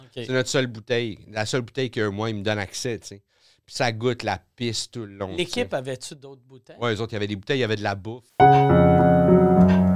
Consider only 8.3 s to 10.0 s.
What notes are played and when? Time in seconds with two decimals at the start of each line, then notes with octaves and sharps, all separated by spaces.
8.40 C#3 F#5
8.69 F2
8.99 F2
9.28 F#3
9.57 F#2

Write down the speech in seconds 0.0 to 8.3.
C'est notre seule bouteille. La seule bouteille que moi, il me donne accès, tu sais. Ça goûte la piste tout le long. L'équipe avait-tu d'autres bouteilles? Ouais, eux autres, il y avait des bouteilles, il y avait de la bouffe.